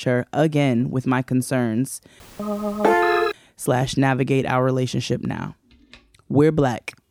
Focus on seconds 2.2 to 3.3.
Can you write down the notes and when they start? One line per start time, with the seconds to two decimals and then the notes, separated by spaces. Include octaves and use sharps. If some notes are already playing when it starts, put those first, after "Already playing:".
2.39 G#3
2.85 F4 A4
3.02 G#4 E6